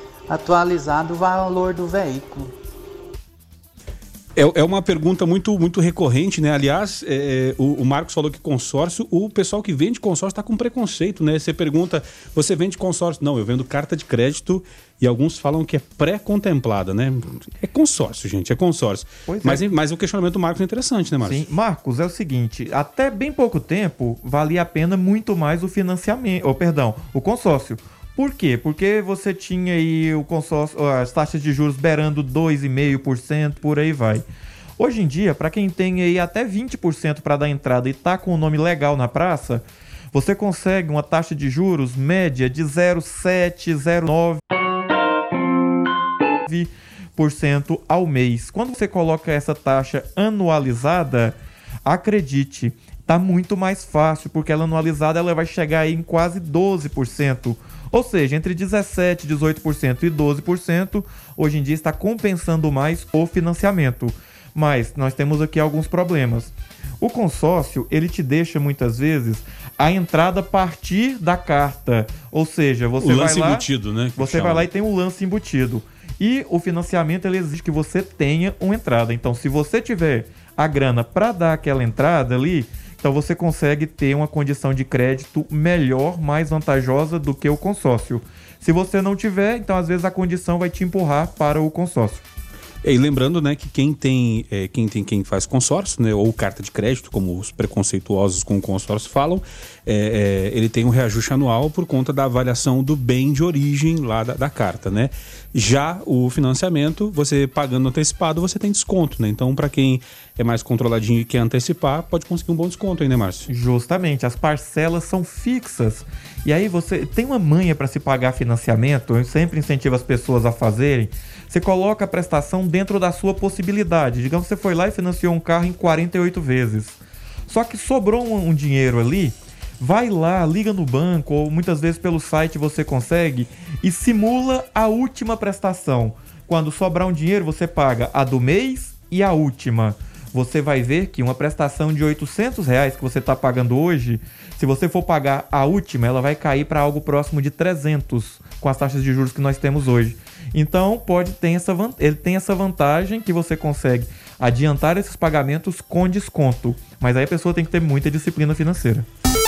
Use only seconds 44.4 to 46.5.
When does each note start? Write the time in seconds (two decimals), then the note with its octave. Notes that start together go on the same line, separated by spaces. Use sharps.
44.51 F#3 C#5
44.90 D#4 A#4 C5 F5
45.32 F3 C4
45.86 C6 F#6
46.20 D4 A4 B4 G#5 A5